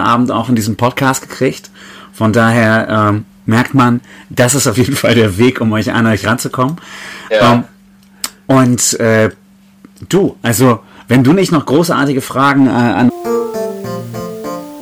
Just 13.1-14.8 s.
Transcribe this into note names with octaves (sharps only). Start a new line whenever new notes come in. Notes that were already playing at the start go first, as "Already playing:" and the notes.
Already playing: F4
A#3 A4
G3 A3
A#2 F3
F3 A3
F3 D4